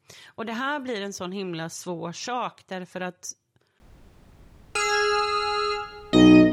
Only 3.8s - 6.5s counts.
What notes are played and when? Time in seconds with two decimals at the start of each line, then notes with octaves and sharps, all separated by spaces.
4.75 G#4 E6 F6
6.13 B1 D#5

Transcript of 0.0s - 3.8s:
Och det här blir en sån himla svår sak därför att